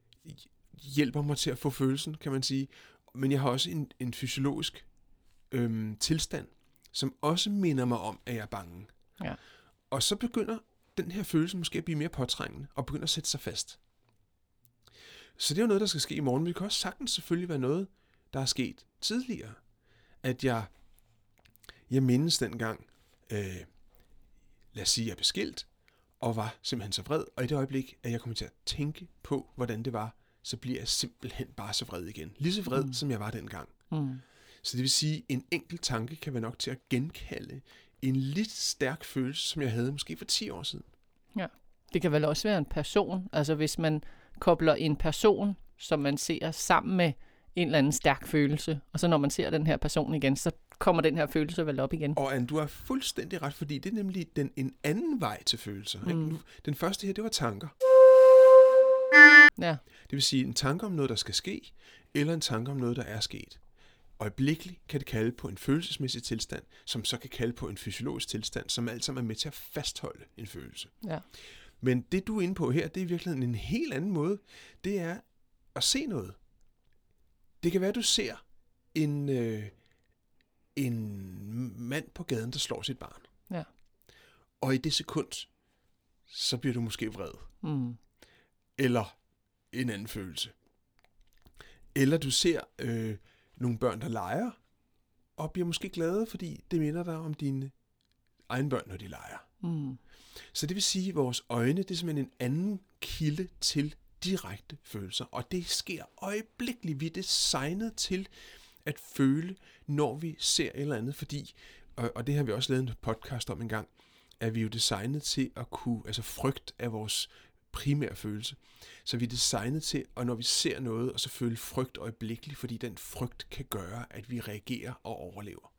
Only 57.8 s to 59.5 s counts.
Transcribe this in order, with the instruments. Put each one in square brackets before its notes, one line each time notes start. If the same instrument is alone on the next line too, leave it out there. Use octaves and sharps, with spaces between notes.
[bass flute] C5
[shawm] D4 [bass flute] D#4